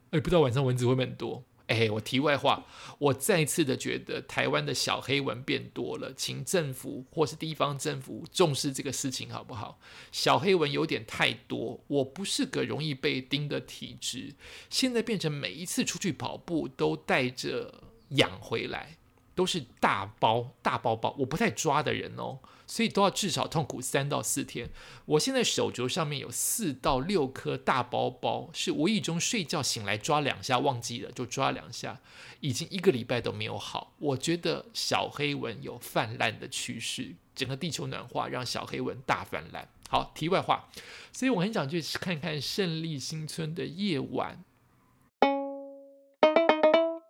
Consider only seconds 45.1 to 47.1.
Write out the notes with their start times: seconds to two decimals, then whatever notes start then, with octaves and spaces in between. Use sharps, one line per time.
45.22 C#4
46.23 D#4
46.36 E4
46.49 D#4
46.63 D#4
46.74 E4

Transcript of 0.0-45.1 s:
哎，不知道晚上蚊子会不会很多？哎，我题外话，我再次的觉得台湾的小黑文变多了，请政府或是地方政府重视这个事情好不好？小黑文有点太多，我不是个容易被盯的体质，现在变成每一次出去跑步都带着痒回来。都是大包大包包，我不太抓的人哦，所以都要至少痛苦三到四天。我现在手肘上面有四到六颗大包包，是无意中睡觉醒来抓两下忘记了，就抓两下，已经一个礼拜都没有好。我觉得小黑蚊有泛滥的趋势，整个地球暖化让小黑纹大泛滥。好，题外话，所以我很想去看看胜利新村的夜晚，